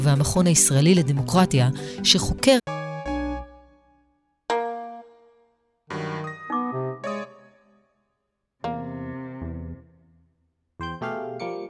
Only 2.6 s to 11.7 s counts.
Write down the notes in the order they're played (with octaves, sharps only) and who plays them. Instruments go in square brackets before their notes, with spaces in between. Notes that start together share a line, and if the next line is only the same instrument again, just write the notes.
[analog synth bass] D#3 [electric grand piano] C#5 G#5 D6
[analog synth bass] B1 [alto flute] D4 [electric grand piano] C#5 G#5
[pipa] A#3
[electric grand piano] G2 F#3 [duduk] D#3
[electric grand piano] D#6 A#6
[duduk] B3 [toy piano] D#4 D6
[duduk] C3
[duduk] G#3 [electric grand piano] C#5 D5 D#6 [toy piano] E5
[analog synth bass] E2 [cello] C3 [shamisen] A#3
[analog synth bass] E2
[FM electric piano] E2 C5 G5 G6
B2 A3 G4 G#4 F5
F3 G3 A#3 D6 C#7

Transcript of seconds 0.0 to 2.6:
והמכון הישראלי לדמוקרטיה, שחוקר